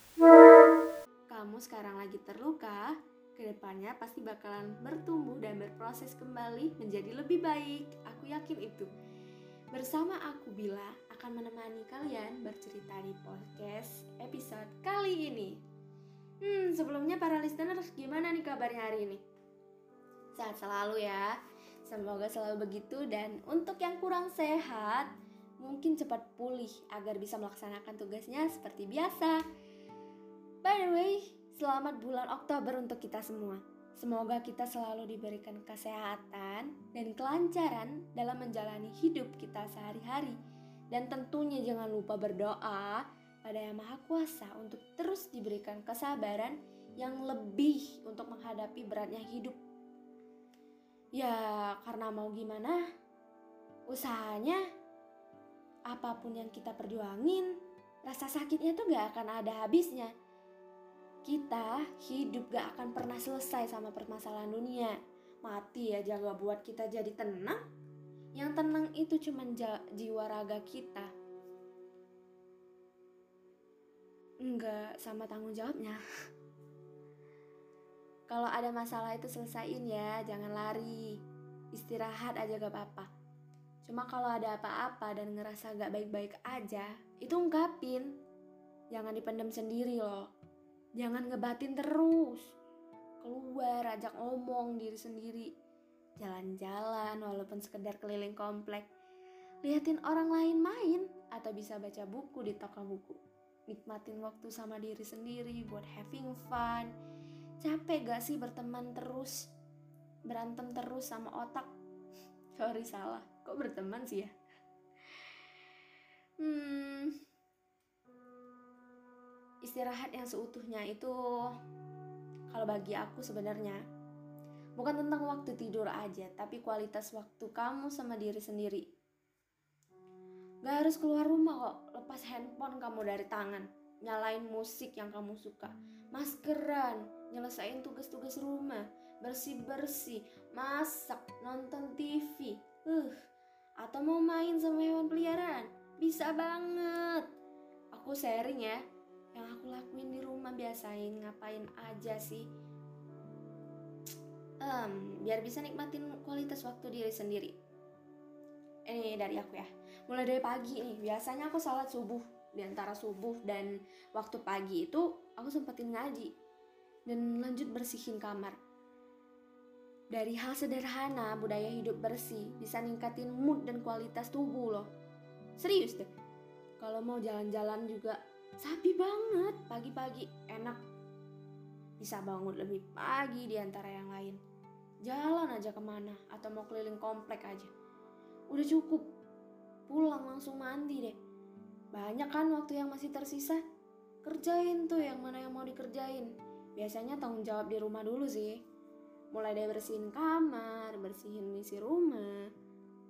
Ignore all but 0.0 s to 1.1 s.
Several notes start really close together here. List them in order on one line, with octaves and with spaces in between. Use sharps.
E4 A#4 D#4 D5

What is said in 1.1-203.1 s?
Kamu sekarang lagi terluka, ke depannya pasti bakalan bertumbuh dan berproses kembali menjadi lebih baik. Aku yakin itu. Bersama aku Bila akan menemani kalian bercerita di podcast episode kali ini. Hmm, sebelumnya para listener gimana nih kabarnya hari ini? Sehat selalu ya. Semoga selalu begitu dan untuk yang kurang sehat, mungkin cepat pulih agar bisa melaksanakan tugasnya seperti biasa. By the way, selamat bulan Oktober untuk kita semua. Semoga kita selalu diberikan kesehatan dan kelancaran dalam menjalani hidup kita sehari-hari. Dan tentunya jangan lupa berdoa pada Yang Maha Kuasa untuk terus diberikan kesabaran yang lebih untuk menghadapi beratnya hidup. Ya, karena mau gimana, usahanya apa pun yang kita perjuangin, rasa sakitnya tuh gak akan ada habisnya. Kita hidup gak akan pernah selesai sama permasalahan dunia. Mati aja gak buat kita jadi tenang. Yang tenang itu cuma jiwa raga kita. Enggak sama tanggung jawabnya. Kalau ada masalah itu selesaiin ya, jangan lari. Istirahat aja gak apa-apa Cuma kalau ada apa-apa dan ngerasa gak baik-baik aja, itu ungkapin. Jangan dipendam sendiri loh. Jangan ngebatin terus. Keluar, ajak ngomong diri sendiri. Jalan-jalan walaupun sekedar keliling komplek. Liatin orang lain main atau bisa baca buku di toko buku. Nikmatin waktu sama diri sendiri buat having fun. Capek gak sih berteman terus? Berantem terus sama otak? Sorry salah kok berteman sih ya? Hmm. Istirahat yang seutuhnya itu kalau bagi aku sebenarnya bukan tentang waktu tidur aja tapi kualitas waktu kamu sama diri sendiri. Gak harus keluar rumah kok, lepas handphone kamu dari tangan, nyalain musik yang kamu suka, maskeran, nyelesain tugas-tugas rumah, bersih-bersih, masak, nonton TV. Uh, atau mau main sama hewan peliharaan? Bisa banget. Aku sharing ya yang aku lakuin di rumah biasain ngapain aja sih. Um, biar bisa nikmatin kualitas waktu diri sendiri. Ini dari aku ya. Mulai dari pagi nih biasanya aku sholat subuh. Di antara subuh dan waktu pagi itu aku sempetin ngaji. Dan lanjut bersihin kamar dari hal sederhana, budaya hidup bersih bisa ningkatin mood dan kualitas tubuh loh. Serius deh. Kalau mau jalan-jalan juga sapi banget pagi-pagi enak. Bisa bangun lebih pagi di antara yang lain. Jalan aja ke mana atau mau keliling komplek aja. Udah cukup. Pulang langsung mandi deh. Banyak kan waktu yang masih tersisa. Kerjain tuh yang mana yang mau dikerjain. Biasanya tanggung jawab di rumah dulu sih mulai dari bersihin kamar, bersihin misi rumah.